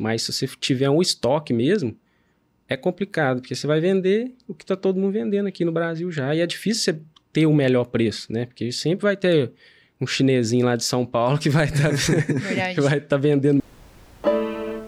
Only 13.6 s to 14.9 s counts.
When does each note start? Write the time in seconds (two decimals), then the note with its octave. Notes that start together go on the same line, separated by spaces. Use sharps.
14.24 G#3 A3 E4 D5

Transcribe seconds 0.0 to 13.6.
Mas se você tiver um estoque mesmo, é complicado, porque você vai vender o que tá todo mundo vendendo aqui no Brasil já. E é difícil você ter o melhor preço, né? Porque sempre vai ter um chinesinho lá de São Paulo que vai estar vai estar vendendo